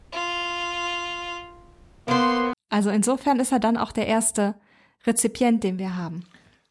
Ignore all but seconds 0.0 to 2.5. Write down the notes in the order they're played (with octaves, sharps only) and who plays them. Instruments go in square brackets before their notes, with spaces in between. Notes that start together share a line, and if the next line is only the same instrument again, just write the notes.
[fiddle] F4
[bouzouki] A#3 C5 [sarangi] B3 [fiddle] C6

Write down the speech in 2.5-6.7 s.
Also insofern ist er dann auch der erste Rezipient, den wir haben.